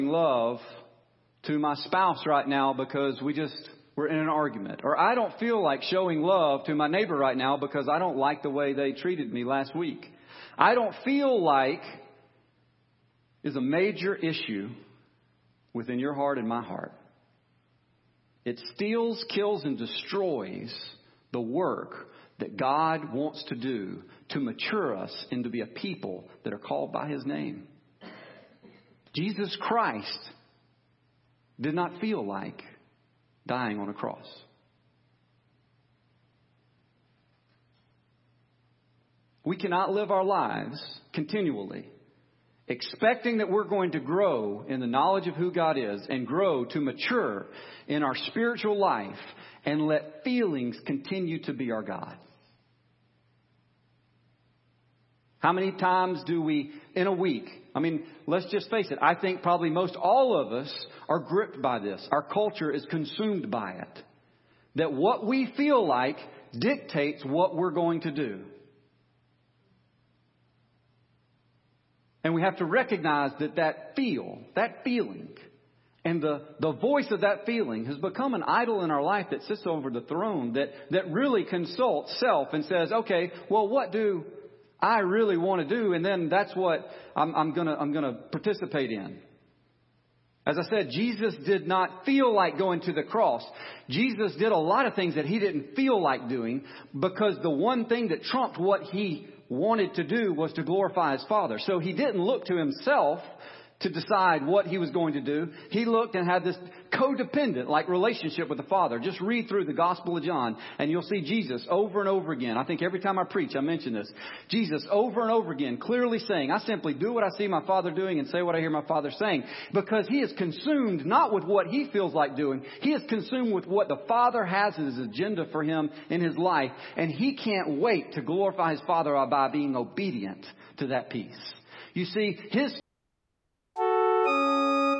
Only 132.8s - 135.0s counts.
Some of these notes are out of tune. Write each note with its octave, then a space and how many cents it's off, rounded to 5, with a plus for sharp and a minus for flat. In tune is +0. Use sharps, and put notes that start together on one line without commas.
F#4 +0 A4 +0
C#4 +0 D#6 -10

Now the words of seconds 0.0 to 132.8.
love to my spouse right now because we just we're in an argument. Or I don't feel like showing love to my neighbor right now because I don't like the way they treated me last week. I don't feel like is a major issue within your heart and my heart. It steals, kills, and destroys the work that God wants to do to mature us into be a people that are called by His name. Jesus Christ did not feel like dying on a cross. We cannot live our lives continually expecting that we're going to grow in the knowledge of who God is and grow to mature in our spiritual life and let feelings continue to be our God. How many times do we, in a week, I mean, let's just face it, I think probably most all of us are gripped by this. Our culture is consumed by it. That what we feel like dictates what we're going to do. And we have to recognize that that feel, that feeling, and the, the voice of that feeling has become an idol in our life that sits over the throne that, that really consults self and says, okay, well, what do I really want to do, and then that's what I'm, I'm going to I'm gonna participate in. As I said, Jesus did not feel like going to the cross. Jesus did a lot of things that he didn't feel like doing because the one thing that trumped what he wanted to do was to glorify his Father. So he didn't look to himself to decide what he was going to do. He looked and had this codependent like relationship with the Father. Just read through the Gospel of John and you'll see Jesus over and over again. I think every time I preach I mention this. Jesus over and over again clearly saying, I simply do what I see my Father doing and say what I hear my Father saying because he is consumed not with what he feels like doing. He is consumed with what the Father has as his agenda for him in his life and he can't wait to glorify his Father by being obedient to that piece. You see, his